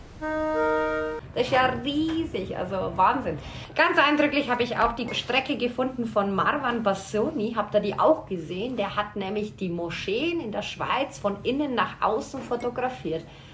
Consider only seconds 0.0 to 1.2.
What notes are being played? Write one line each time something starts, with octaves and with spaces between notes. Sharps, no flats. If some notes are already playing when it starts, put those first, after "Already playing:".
D#4
A#4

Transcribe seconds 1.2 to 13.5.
Das ist ja riesig, also Wahnsinn. Ganz eindrücklich habe ich auch die Strecke gefunden von Marwan Bassoni. Habt ihr die auch gesehen? Der hat nämlich die Moscheen in der Schweiz von innen nach außen fotografiert.